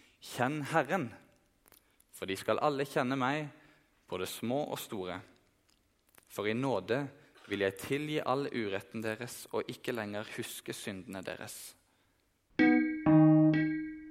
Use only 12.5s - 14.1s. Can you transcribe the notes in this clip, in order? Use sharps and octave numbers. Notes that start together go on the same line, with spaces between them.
B3 D#4
D#3 D#4
D#4